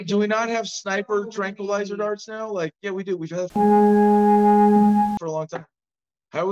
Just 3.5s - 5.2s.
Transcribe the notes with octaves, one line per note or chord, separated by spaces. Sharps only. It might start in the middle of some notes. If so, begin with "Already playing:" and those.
G#3 G#5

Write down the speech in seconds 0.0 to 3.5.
Do we not have sniper tranquilizer darts now? Like, yeah, we do. We've had it